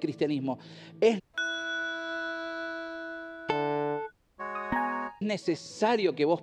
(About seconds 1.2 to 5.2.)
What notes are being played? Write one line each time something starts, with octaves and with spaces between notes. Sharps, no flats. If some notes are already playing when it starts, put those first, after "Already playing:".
E4 F#6
D3 A4
G#3 F#4 C#5
D#6
B3 G#5 A#5